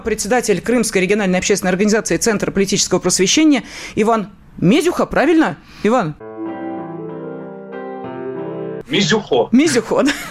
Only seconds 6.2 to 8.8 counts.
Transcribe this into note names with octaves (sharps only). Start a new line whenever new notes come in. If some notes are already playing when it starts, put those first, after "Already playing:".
Already playing: A2
E4
G3 C4 G4
E4
E3 F4
A4
G3 C4
A#4
G3
C4 G4 C5
C3 F4
G4
E3 G3 C4
A4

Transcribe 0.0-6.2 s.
Председатель Крымской региональной общественной организации Центра политического просвещения Иван Медюха, правильно, Иван?